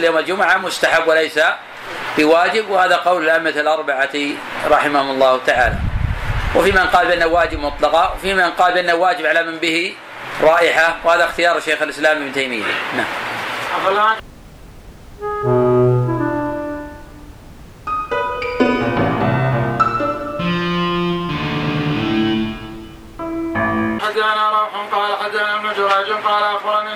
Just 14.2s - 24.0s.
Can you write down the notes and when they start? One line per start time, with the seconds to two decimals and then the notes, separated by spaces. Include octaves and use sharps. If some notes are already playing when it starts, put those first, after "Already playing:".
15.18 G#4
15.44 B2
16.07 E4
16.19 D4
17.87 D#6
18.11 B4
18.42 D7
18.60 B3
18.81 A#2
18.97 A1
19.21 C2
19.52 A#2
19.80 E6
19.99 D4
20.40 F3
21.29 D#2 D3
21.95 A2
23.19 E4
23.55 A1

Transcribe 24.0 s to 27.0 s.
حدثنا روح قال حدثنا ابن جريج قال أخبرني